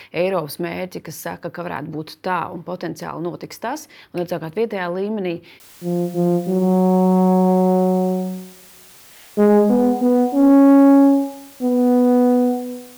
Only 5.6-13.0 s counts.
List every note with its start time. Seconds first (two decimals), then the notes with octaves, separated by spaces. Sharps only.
5.83 F3
6.15 F3
6.48 F#3
9.38 G#3
9.69 B3
10.02 B3
10.34 C#4
11.62 B3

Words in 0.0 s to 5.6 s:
Eiropas mērķi, kas saka, ka varētu būt tā un potenciāli notiks tas, un tad savukārt vietējā līmenī